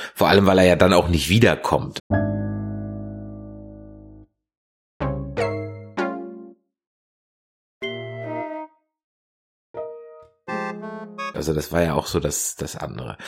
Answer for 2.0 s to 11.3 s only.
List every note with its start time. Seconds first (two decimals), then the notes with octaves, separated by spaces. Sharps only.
2.10 G#1 D4 E5 G#6
5.00 C2 C#3 C4 C#5
5.37 G#2 A#4 C#5 E5 C7
5.97 G3 A3 C#4 F4
7.82 A#2 G4 E5 C7 G7
8.24 D#4
9.74 A#4 D#5
10.48 F3 G#3 G4 C5 A5
10.81 A3
11.18 C#5 C#6 D#6